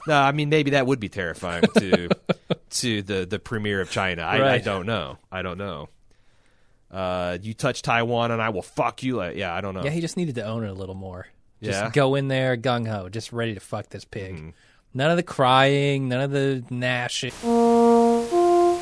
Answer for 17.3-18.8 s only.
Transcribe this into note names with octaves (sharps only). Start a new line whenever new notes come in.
A#3
F4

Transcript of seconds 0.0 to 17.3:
No, I mean maybe that would be terrifying to to the the premier of China. I, I don't know. I don't know. Uh, you touch Taiwan, and I will fuck you. Like, yeah, I don't know. Yeah, he just needed to own it a little more. Just Yeah. go in there gung ho, just ready to fuck this pig. None of the crying, none of the gnashing.